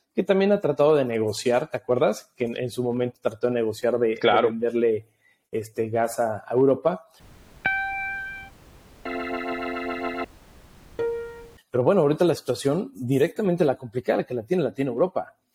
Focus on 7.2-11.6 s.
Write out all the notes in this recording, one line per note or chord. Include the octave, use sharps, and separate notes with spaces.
G5
C4 F4 A4 E5 F5
A#4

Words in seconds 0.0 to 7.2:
que también ha tratado de negociar, ¿te acuerdas? Que en, su momento trató de negociar de, venderle este gas a, Europa.